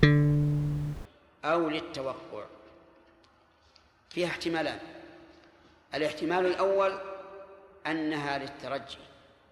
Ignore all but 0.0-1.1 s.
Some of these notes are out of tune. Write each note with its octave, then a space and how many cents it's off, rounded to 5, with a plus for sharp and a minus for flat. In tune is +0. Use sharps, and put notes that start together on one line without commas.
D3 +0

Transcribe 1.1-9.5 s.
أو للتوقع؟ فيها احتمالان. الاحتمال الأول أنها للترجي